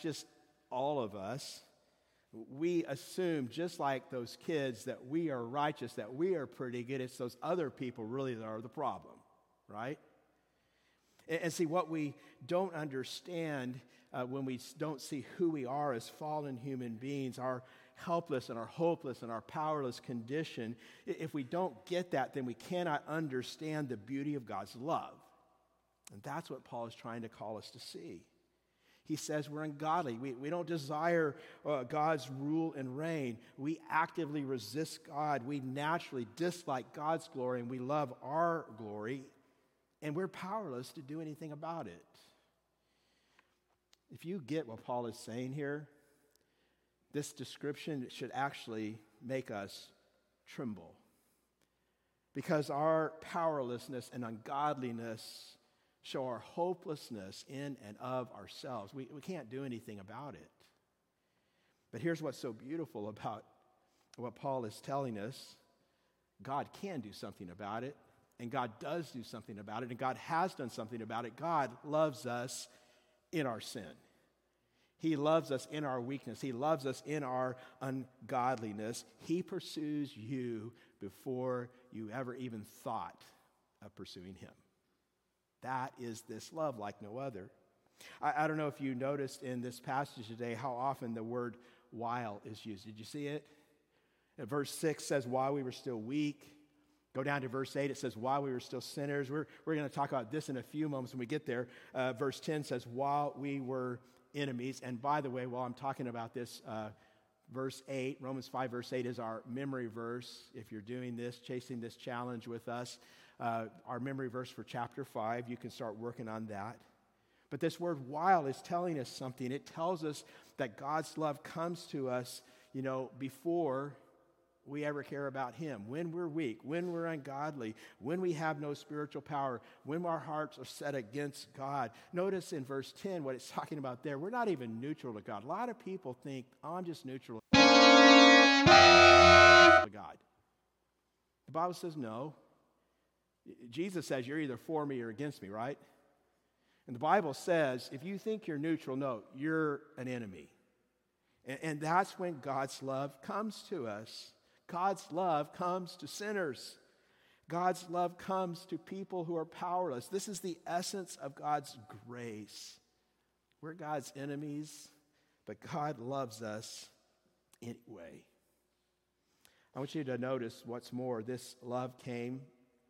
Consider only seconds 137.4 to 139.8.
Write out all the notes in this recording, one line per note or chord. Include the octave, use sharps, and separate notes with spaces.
A#3 C#4 D4 C5
F4 D#5 E5 F#5 G5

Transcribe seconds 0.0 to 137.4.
just all of us. We assume, just like those kids, that we are righteous, that we are pretty good. It's those other people really that are the problem, right? And, see, what we don't understand uh, when we don't see who we are as fallen human beings, our helpless and our hopeless and our powerless condition, if we don't get that, then we cannot understand the beauty of God's love. And that's what Paul is trying to call us to see. He says we're ungodly. We, we don't desire uh, God's rule and reign. We actively resist God. We naturally dislike God's glory and we love our glory and we're powerless to do anything about it. If you get what Paul is saying here, this description should actually make us tremble. Because our powerlessness and ungodliness show our hopelessness in and of ourselves. We, we can't do anything about it. But here's what's so beautiful about what Paul is telling us God can do something about it and God does do something about it, and God has done something about it. God loves us in our sin. He loves us in our weakness. He loves us in our ungodliness. He pursues you before you ever even thought of pursuing Him. That is this love like no other. I, I, don't know if you noticed in this passage today how often the word while is used. Did you see it? verse 6 says, While we were still weak, Go down to verse 8, it says, While we were still sinners. We're, we're going to talk about this in a few moments when we get there. Uh, verse 10 says, While we were enemies. And by the way, while I'm talking about this, uh, verse 8, Romans 5, verse 8 is our memory verse. If you're doing this, chasing this challenge with us, uh, our memory verse for chapter 5, you can start working on that. But this word while is telling us something. It tells us that God's love comes to us, you know, before we ever care about Him, when we're weak, when we're ungodly, when we have no spiritual power, when our hearts are set against God. Notice in verse 10 what it's talking about there. We're not even neutral to God. A lot of people think, oh, I'm just neutral